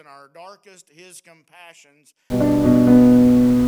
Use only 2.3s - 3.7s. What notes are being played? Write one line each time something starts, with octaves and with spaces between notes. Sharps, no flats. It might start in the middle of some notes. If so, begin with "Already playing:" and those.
Already playing: B2 G3 B3
D4
B2
B3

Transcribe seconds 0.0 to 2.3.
and our darkest, His compassions